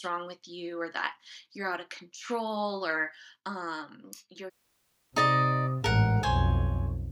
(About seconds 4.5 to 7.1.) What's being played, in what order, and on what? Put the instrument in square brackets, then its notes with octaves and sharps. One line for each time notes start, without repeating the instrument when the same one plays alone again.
[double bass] C3 [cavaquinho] D#4 D5 D#5
[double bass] A1 G#2 [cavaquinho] A#4 F#5
[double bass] B1 F2 [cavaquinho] C5 C#5 G#5